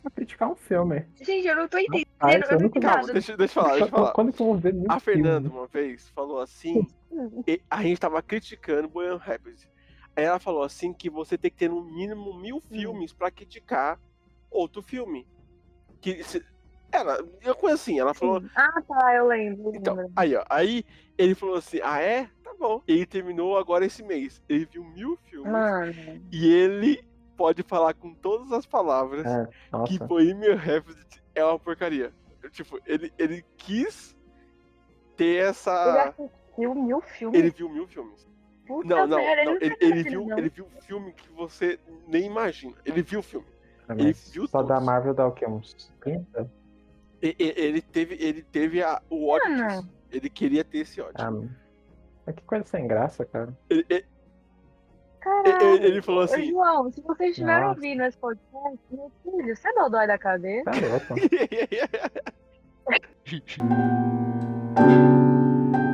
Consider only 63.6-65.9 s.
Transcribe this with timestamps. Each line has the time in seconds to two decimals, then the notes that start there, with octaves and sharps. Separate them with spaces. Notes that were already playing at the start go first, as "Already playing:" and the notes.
Already playing: A#2 B3 F#5
63.71 G5
63.79 F#5
64.76 C#3 F#3 B3 D4 G5
65.74 G5